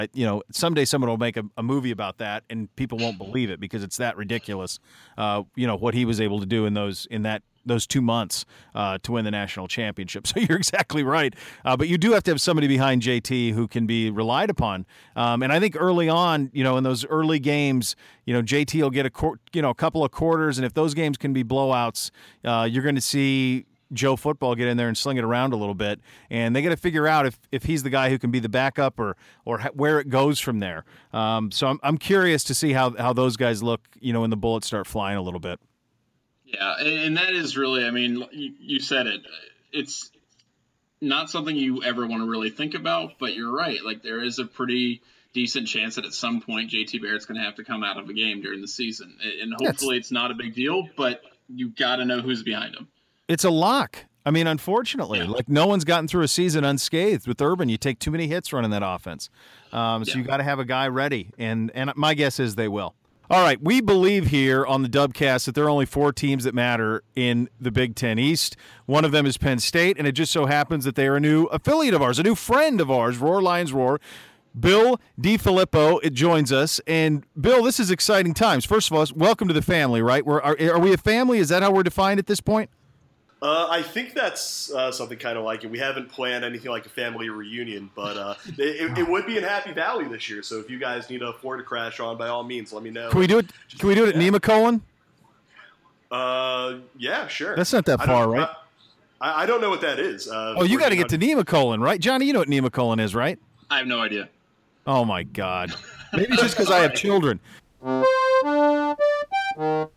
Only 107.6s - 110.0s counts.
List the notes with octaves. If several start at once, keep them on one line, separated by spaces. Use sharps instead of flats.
C3
C5
D4
D5
G5
D#3